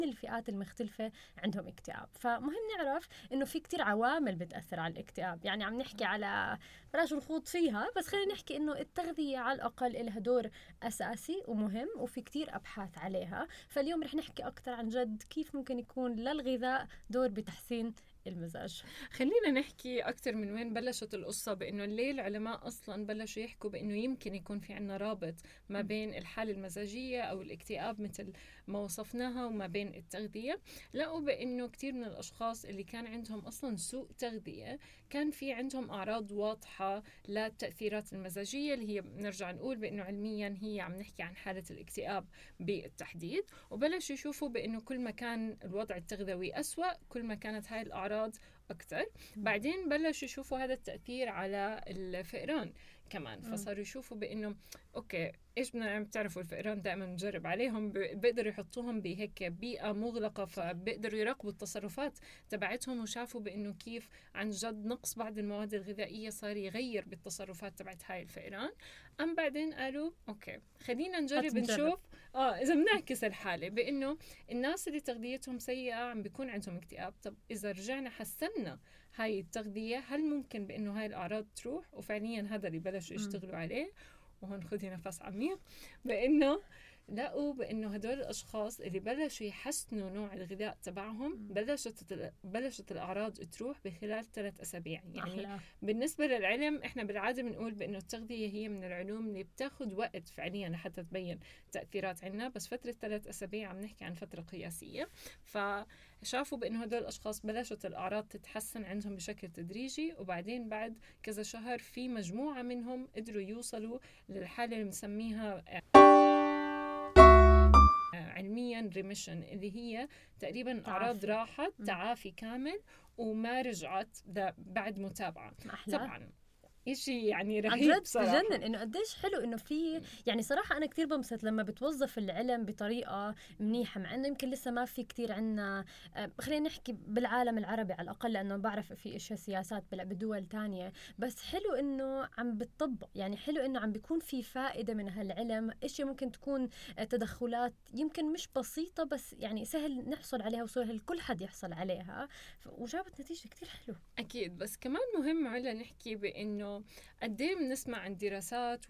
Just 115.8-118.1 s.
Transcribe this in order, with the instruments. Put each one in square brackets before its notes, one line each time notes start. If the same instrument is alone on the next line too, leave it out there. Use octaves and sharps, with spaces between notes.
[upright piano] D4 G4 C#6
[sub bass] C#2 [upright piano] F#4 E5 C#6
[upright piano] D6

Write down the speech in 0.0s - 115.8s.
الفئات المختلفة عندهم اكتئاب. فمهم نعرف إنه في كتير عوامل بتأثر على الاكتئاب. يعني عم نحكي على بلاش نخوض فيها بس خلينا نحكي إنه التغذية على الأقل لها دور أساسي ومهم وفي كتير أبحاث عليها. فاليوم رح نحكي أكثر عن جد كيف ممكن يكون للغذاء دور بتحسين المزاج. خلينا نحكي أكثر من وين بلشت القصة بأنه ليه العلماء أصلا بلشوا يحكوا بأنه يمكن يكون في عنا رابط ما بين الحالة المزاجية أو الاكتئاب مثل ما وصفناها وما بين التغذية. لقوا بأنه كثير من الأشخاص اللي كان عندهم أصلا سوء تغذية كان في عندهم أعراض واضحة للتأثيرات المزاجية اللي هي بنرجع نقول بأنه علميا هي عم نحكي عن حالة الاكتئاب بالتحديد. وبلشوا يشوفوا بأنه كل ما كان الوضع التغذوي أسوأ كل ما كانت هاي الأعراض الأعراض أكثر بعدين بلشوا يشوفوا هذا التأثير على الفئران كمان. فصاروا يشوفوا بأنه okay إيش بدنا نعمل؟ بتعرفوا الفئران دائما نجرب عليهم بيقدروا يحطوهم بهيك بيئة مغلقة فبيقدروا يراقبوا التصرفات تبعتهم وشافوا بإنه كيف عن جد نقص بعض المواد الغذائية صار يغير بالتصرفات تبعت هاي الفئران. أم بعدين قالوا okay خلينا نجرب. نشوف. آه إذا بنعكس الحالة بإنه الناس اللي تغذيتهم سيئة عم بيكون عندهم اكتئاب. طب إذا رجعنا حسّنا هاي التغذية هل ممكن بإنه هاي الأعراض تروح؟ وفعليا هذا اللي بلشوا يشتغلوا عليه وهون خذي نفس عميق بإنه لقوا بأنه هدول الأشخاص اللي بلشوا يحسنوا نوع الغذاء تبعهم بلشت بلشت الأعراض تروح بخلال ثلاث أسابيع. يعني أحلى. بالنسبة للعلم إحنا بالعادة بنقول بأنه التغذية هي من العلوم اللي بتاخذ وقت فعليا لحتى تبين تأثيرات عنا بس فترة ثلاث أسابيع عم نحكي عن فترة قياسية. فشافوا بأنه هدول الأشخاص بلشت الأعراض تتحسن عندهم بشكل تدريجي وبعدين بعد كذا شهر في مجموعة منهم قدروا يوصلوا للحالة اللي بنسميها